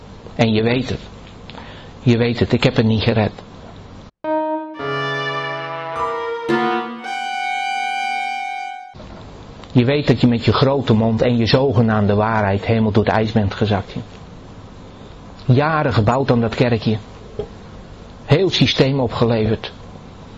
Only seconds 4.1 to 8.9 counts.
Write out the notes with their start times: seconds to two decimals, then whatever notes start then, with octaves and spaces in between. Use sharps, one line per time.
4.24 D#4
4.79 C#3 E3 D5
5.96 A#4 B5 D6
6.49 A#3 B3 F4
7.01 F#5 G5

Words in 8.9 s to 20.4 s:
Je weet dat je met je grote mond en je zogenaamde waarheid helemaal door het ijs bent gezakt. Jaren gebouwd aan dat kerkje. Heel systeem opgeleverd.